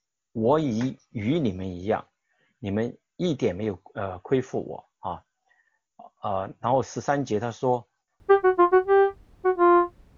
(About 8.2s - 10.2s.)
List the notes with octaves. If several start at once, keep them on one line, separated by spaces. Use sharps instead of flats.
G4
F#4
F4
F#4
G4
F#4
F4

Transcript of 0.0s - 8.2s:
我已与你们一样，你们一点没有呃亏负我，呃，然后十三节他说，